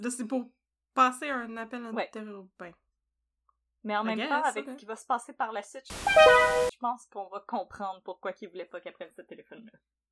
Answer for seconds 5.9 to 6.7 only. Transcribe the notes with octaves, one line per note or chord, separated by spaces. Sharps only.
G5
D#5
B4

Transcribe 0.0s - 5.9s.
C'est pour passer un appel Ouais. interurbain. Mais en I même guess, temps, avec ce qui va se passer par la suite,